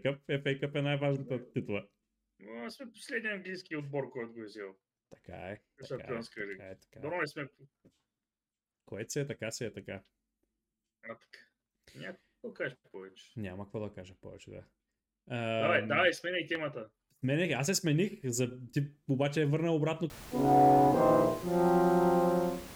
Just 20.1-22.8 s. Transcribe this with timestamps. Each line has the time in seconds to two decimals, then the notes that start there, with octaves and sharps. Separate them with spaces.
20.33 B1 C#3 B3
20.92 A#1 D#3 E3 C5
21.44 F3 F#3 C4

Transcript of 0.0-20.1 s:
Cup, FA Cup е най-важната титла. Но сме последния английски отбор, който го е взел. Така е. Така е, Шампионска лига. така е, така е. Добро не сме. Което си е така, си е така. А, така. Някой да кажеш повече. Няма какво да кажа повече, да. Давай, Ам, давай, сменяй темата. Смених, аз се смених, за, ти обаче е върнал обратно